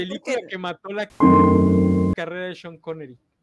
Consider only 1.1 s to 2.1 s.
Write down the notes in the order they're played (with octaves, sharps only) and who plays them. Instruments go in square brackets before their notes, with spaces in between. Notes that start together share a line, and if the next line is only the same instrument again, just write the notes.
[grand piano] F#2 D#3 A3 C4 C6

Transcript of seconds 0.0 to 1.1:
película porque- que mató la